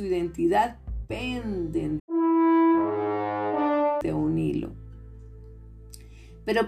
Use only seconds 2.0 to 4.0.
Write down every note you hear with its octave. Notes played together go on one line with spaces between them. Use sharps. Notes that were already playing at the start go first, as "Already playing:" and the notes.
E4
G#2
D4